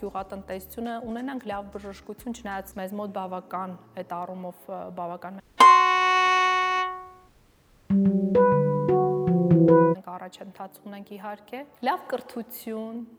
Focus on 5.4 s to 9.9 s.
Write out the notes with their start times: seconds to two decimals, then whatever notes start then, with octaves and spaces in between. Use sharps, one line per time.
5.60 F#4 C6
7.90 G3
8.05 F#3
8.35 B4
8.52 D3
8.89 F#4
9.27 F3
9.51 E3
9.68 B4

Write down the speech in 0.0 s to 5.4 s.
գյուղատնտեսությունը, ունենանք լավ բժշկություն, չնայած մեզ մոտ բավական այդ առումով բավական